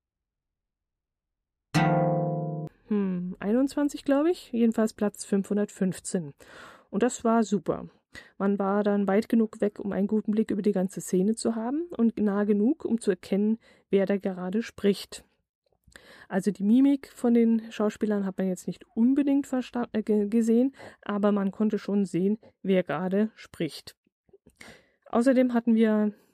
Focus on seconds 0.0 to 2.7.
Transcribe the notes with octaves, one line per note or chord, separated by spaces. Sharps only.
D#3 F3 A3 B3